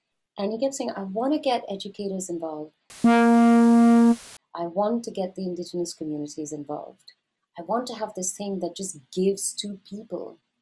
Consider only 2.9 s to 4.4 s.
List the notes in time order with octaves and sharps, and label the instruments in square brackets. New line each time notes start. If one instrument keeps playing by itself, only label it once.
[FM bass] A#3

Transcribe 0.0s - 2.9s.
And he kept saying, I want to get educators involved.